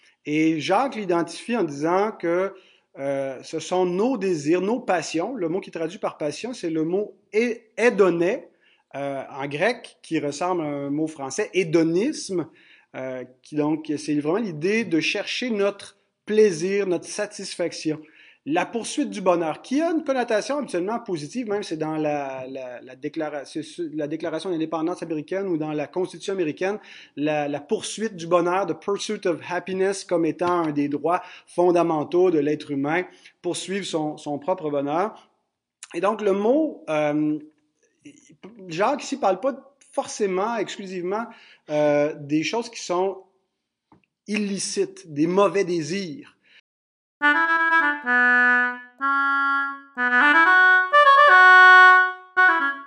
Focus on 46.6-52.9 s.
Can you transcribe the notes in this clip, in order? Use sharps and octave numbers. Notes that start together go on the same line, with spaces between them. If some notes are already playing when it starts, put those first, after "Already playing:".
D4
E4
E4
E4
E4
D4
B3
C#4
B3
B3
D4
E4
F#4
D5
C#5
D5
F#4
F#4
E4
C#4